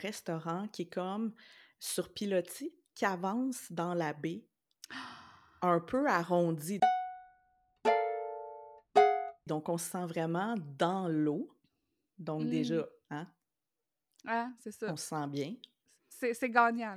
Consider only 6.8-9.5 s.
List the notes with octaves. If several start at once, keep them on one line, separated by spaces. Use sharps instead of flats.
F#5
A4 A#4 D5 F5
G#4 F5 F#5